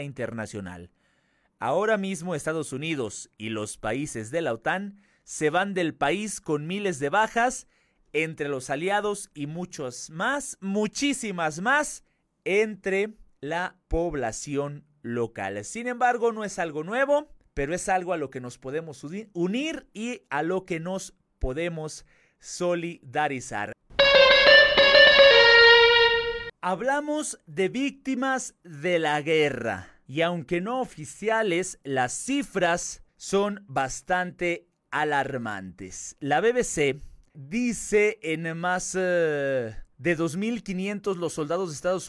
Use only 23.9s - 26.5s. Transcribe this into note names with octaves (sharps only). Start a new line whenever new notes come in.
C#5
C5
C#5
D5
C#5
D5
C#5
C#5
A#4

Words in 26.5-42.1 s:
Hablamos de víctimas de la guerra y aunque no oficiales, las cifras son bastante alarmantes. La BBC dice en más eh, de 2.500 los soldados de Estados